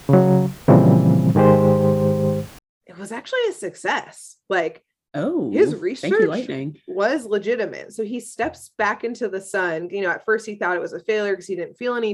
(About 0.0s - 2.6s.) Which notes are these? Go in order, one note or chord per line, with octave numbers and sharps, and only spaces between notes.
C#3 F#3
A#2 C#3 E3 F3 G3 C4
G#2 D#3 G#3 G4 C5